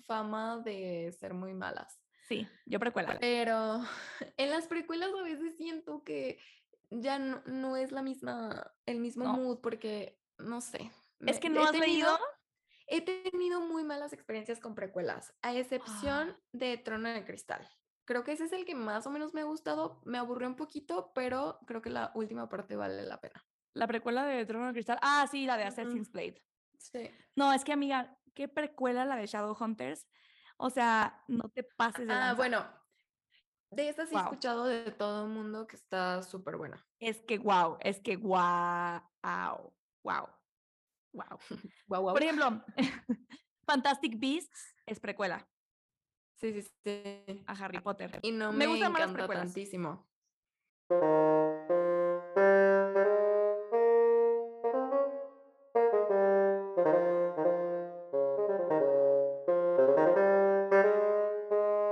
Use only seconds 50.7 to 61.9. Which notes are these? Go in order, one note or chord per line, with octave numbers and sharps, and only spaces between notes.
F3
D#3
F3
G3
G3
G#3
A#3
A#3
C4
C#4
A#3
G#3
G3
F3
D#3
F3
D#3
F3
C#3
G#3
G3
F3
D#3
C#3
F3
C3
C#3
D#3
F3
G3
G3
G#3
G#3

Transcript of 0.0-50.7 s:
fama de ser muy malas. Sí, yo precuela. Pero en las precuelas a veces siento que ya no, no es la misma, el mismo No. mood, porque no sé. Es que no has tenido- leído. He tenido muy malas experiencias con precuelas, a excepción Ah. de Trono de Cristal. Creo que ese es el que más o menos me ha gustado. Me aburrió un poquito, pero creo que la última parte vale la pena. La precuela de Trono de Cristal. Ah, sí, la de. Assassin's Blade. Sí. No, es que amiga, qué precuela la de Shadowhunters. O sea, no te pases de Ah, lanza. bueno. De esta sí he escuchado de todo el mundo que está súper buena. Es que wow, es que wow, wow, wow, wow. Guau, guau. Por ejemplo, Fantastic Beasts es precuela Sí, sí, sí. a Harry Potter. Y no Me me, gustan encanta precuelas. tantísimo.